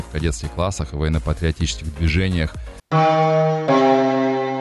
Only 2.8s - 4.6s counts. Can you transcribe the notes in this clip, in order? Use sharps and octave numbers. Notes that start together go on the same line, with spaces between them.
D#3
C3